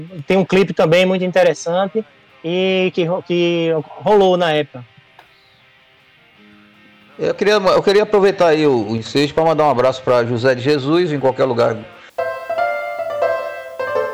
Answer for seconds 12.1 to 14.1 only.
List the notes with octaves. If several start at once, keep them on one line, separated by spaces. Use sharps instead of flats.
C5 E5
E5
D5 F5
E5
D5
C5 E5
C5
D5
A4 C5